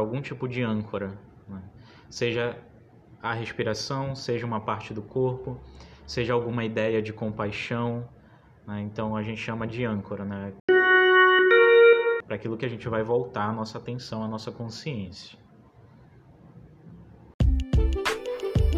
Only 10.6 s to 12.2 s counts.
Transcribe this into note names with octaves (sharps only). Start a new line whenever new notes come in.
F#4
A#4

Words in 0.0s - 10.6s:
algum tipo de âncora, né? seja a respiração, seja uma parte do corpo, seja alguma ideia de compaixão. Né? Então a gente chama de âncora, né?